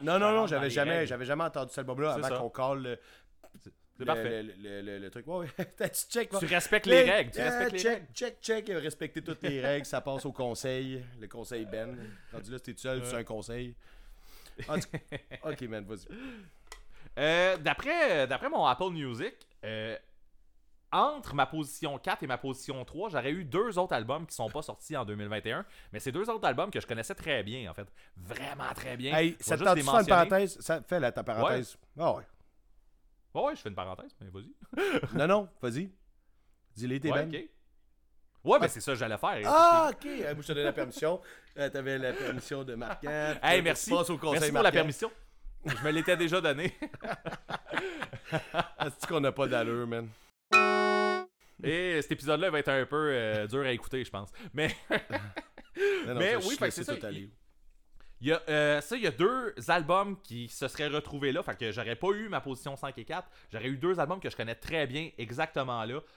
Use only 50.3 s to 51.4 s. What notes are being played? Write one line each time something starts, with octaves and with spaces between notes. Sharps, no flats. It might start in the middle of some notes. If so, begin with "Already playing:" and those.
G#3 F#4 E6 D#7